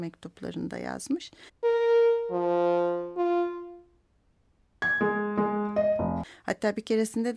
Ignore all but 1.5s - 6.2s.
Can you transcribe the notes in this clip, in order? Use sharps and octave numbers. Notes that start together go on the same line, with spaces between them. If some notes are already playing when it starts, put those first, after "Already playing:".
A#4
F3
F4
G#6
G#3
G#3
D#5
F1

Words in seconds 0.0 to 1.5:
mektuplarında yazmış.